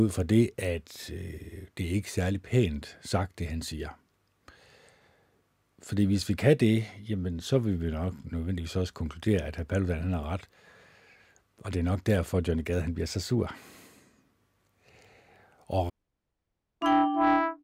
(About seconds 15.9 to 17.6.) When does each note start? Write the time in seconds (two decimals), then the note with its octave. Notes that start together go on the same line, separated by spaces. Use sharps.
16.82 D4 E4 G5
17.16 E4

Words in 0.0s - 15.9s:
ud fra det, at øh, det er ikke særlig pænt sagt, det han siger. Fordi hvis vi kan det, jamen så vil vi nok nødvendigvis også konkludere, at hr. Paludan han har ret. Og det er nok derfor, at Johnny Gade han bliver så sur. Og